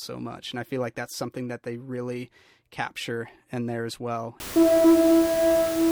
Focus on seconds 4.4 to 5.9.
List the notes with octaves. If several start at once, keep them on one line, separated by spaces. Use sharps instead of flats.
E4
E4